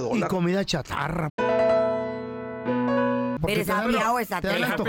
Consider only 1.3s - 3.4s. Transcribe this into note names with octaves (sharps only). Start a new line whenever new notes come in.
B2 A3 B4
E5
E5
E5
B2 B3
C#5
B4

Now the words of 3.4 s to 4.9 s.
Porque Pero dan, happy